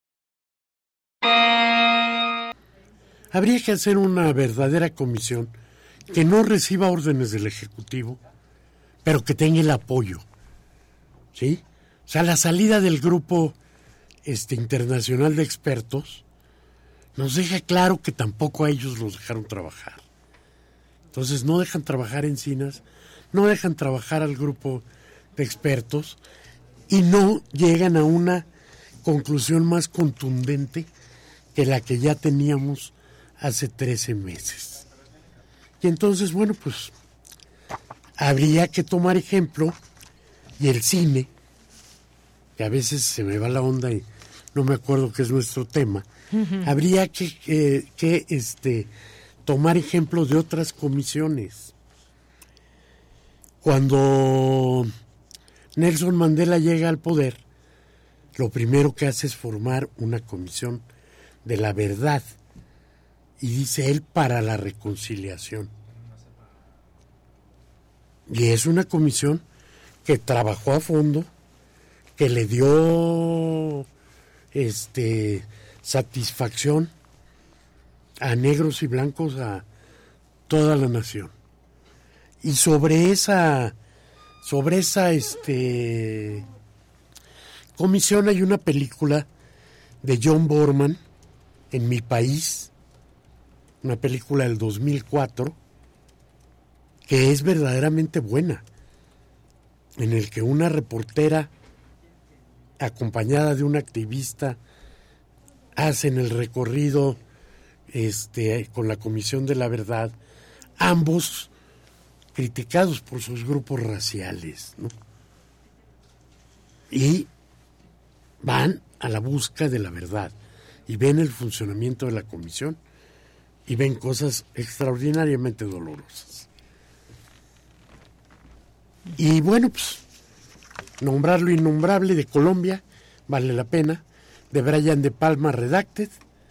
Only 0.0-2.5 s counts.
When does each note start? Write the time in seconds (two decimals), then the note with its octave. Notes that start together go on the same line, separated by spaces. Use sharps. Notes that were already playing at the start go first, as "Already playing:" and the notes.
1.23 A#3 D#6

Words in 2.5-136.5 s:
Habría que hacer una verdadera comisión que no reciba órdenes del ejecutivo, pero que tenga el apoyo. ¿Sí? O sea, la salida del grupo este internacional de expertos nos deja claro que tampoco a ellos los dejaron trabajar. Entonces no dejan trabajar encinas, no dejan trabajar al grupo de expertos y no llegan a una conclusión más contundente que la que ya teníamos hace 13 meses. Y entonces, bueno, pues habría que tomar ejemplo y el cine, que a veces se me va la onda y no me acuerdo que es nuestro tema, habría que, que, que, este, tomar ejemplo de otras comisiones. Cuando Nelson Mandela llega al poder, lo primero que hace es formar una comisión de la verdad y dice él para la reconciliación. Y es una comisión que trabajó a fondo, que le dio este satisfacción a negros y blancos a toda la nación. Y sobre esa sobre esa este comisión hay una película de John Borman en mi país, una película del 2004 que es verdaderamente buena, en el que una reportera acompañada de un activista hacen el recorrido este, con la Comisión de la Verdad, ambos criticados por sus grupos raciales, ¿no? Y van a la busca de la verdad y ven el funcionamiento de la comisión y ven cosas extraordinariamente dolorosas. Y bueno, pues nombrar lo innombrable de Colombia vale la pena, de Brian de Palma Redacted